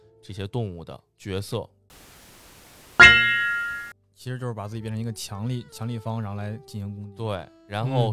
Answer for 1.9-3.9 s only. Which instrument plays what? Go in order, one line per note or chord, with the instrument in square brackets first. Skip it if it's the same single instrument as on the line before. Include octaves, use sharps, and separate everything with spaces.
[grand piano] F6 G#6 A#6 C7 E7 F#7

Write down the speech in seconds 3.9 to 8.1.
其实就是把自己变成一个强力强力方，然后来进行攻击。对，然后嗯。